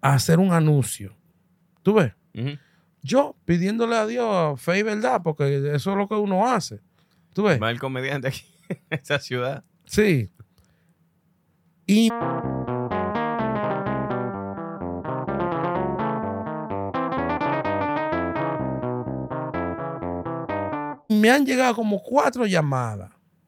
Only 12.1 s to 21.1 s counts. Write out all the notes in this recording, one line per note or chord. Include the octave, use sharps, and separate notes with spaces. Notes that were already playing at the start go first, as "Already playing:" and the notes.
Already playing: A#3
C3 E3
C2
B2
F#2 G#3
D#3 A#3
C2 A3
G#3
C3 D#3
G3
C2 G#3
B2 G3
G2
E3
F2
C3 D#3
C#2 G3
F3
C#3 E3
F3
C#2 F#3
C#3 E3 A3
G2
D#3
G2
E3 C4
C4
E2 C#4
D4
C#3 E3 D4
D#4
G2 D#4
D4
D3
D#4
F2 E4
C#3 E3 D#4
C2
B2
C2
C3 D#3
F2 E4
C#3 E3
F2
C3 E3
G2 D#4
D3 D4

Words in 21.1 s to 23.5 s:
me han llegado como cuatro llamadas.